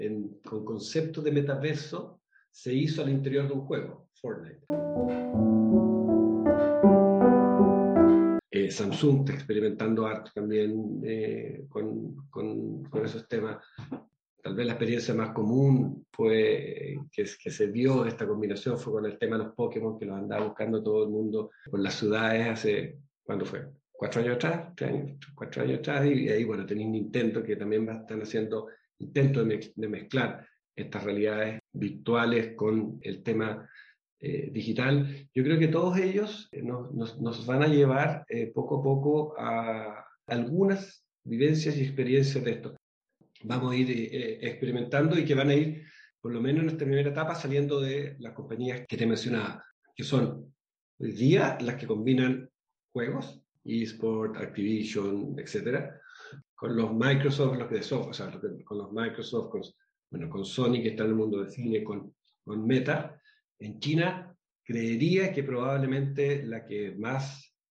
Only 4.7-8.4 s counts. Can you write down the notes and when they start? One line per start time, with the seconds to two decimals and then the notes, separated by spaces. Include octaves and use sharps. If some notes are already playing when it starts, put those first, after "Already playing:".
Already playing: E3 D4
4.96 B3
5.34 A2
5.71 F#3
6.08 E4
6.46 D4
6.83 G3
7.21 B3
7.59 G3
7.96 E4